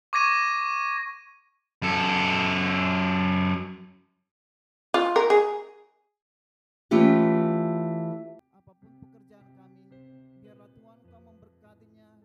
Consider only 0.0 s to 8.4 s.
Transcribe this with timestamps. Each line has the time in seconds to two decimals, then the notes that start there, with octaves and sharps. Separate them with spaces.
0.13 C#6 D6 G#6 A#6 D#7
1.82 F#2 A4
4.94 F4
5.16 A#4
5.30 G#4
6.91 E3 A3 C#4 F4 G4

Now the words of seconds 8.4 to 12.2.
apa pun pekerjaan kami, biarlah Tuhan Kau memberkatinya